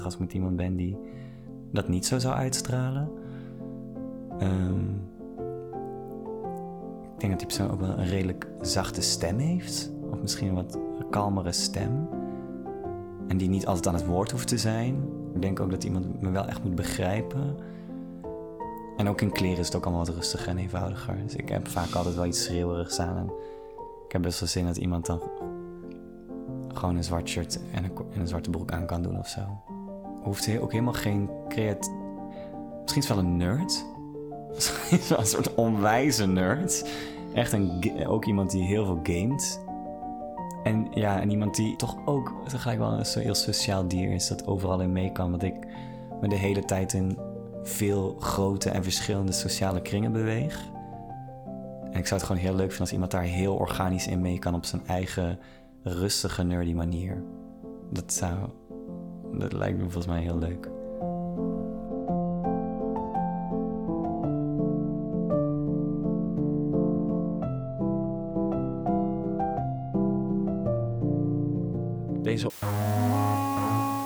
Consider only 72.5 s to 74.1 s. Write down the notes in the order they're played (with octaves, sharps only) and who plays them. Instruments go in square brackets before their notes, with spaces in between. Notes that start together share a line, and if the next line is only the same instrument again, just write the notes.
[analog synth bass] G#2
[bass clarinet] A3
B3
C#4
[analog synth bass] G#2
A2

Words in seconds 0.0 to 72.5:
als ik met iemand ben die dat niet zo zou uitstralen. Ehm, ik denk dat die persoon ook wel een redelijk zachte stem heeft. Of misschien een wat kalmere stem. En die niet altijd aan het woord hoeft te zijn. Ik denk ook dat iemand me wel echt moet begrijpen. En ook in kleren is het ook allemaal wat rustiger en eenvoudiger. Dus ik heb vaak altijd wel iets schreeuwerigs aan. Ik heb best wel zin dat iemand dan gewoon een zwart shirt en een, zwarte broek aan kan doen of zo. Hoeft ook helemaal geen creat... Misschien is het wel een nerd. een soort onwijze nerd. Echt een, ook iemand die heel veel gamet. En ja, en iemand die toch ook tegelijk wel een heel sociaal dier is, dat overal in mee kan. Want ik me de hele tijd in veel grote en verschillende sociale kringen beweeg. En ik zou het gewoon heel leuk vinden als iemand daar heel organisch in mee kan op zijn eigen rustige, nerdy manier. Dat zou. Dat lijkt me volgens mij heel leuk. Deze